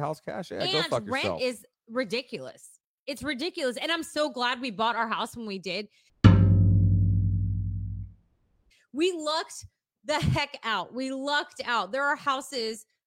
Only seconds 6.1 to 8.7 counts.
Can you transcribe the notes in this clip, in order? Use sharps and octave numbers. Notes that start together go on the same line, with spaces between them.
A1 G2 F3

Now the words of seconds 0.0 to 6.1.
a house cash? Yeah, go and fuck rent yourself. is ridiculous. It's ridiculous, and I'm so glad we bought our house when we did.